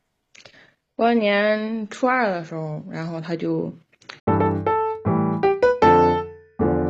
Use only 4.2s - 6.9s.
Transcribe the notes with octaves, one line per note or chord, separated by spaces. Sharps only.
G2 E3 G3 A4
A4
A4
A2 E3 G3
G4
B4
F2 D3 F3 A4
E2 D3 F3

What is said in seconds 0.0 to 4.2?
过年初二的时候，然后他就。